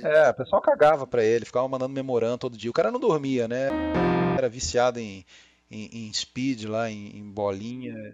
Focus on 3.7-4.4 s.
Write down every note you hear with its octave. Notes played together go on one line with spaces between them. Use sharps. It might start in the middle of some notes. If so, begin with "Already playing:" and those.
Already playing: D#2 C4 C#4 D#4
C2 C3 F3